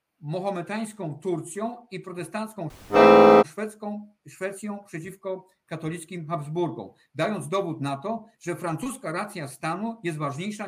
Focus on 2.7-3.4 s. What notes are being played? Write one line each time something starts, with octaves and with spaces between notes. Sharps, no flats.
G#2 E3 A3 C4 E4